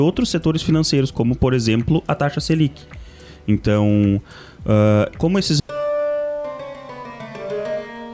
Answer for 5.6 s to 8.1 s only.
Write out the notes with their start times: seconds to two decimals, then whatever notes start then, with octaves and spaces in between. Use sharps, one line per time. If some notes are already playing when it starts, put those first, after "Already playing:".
5.69 D4
6.44 C4
6.59 C#4
6.75 C4
6.89 B3
7.05 A#3
7.20 A3
7.35 G3
7.50 G#3
7.65 A#3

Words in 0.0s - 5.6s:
outros setores financeiros, como, por exemplo, a taxa Selic. Então, uh, como esses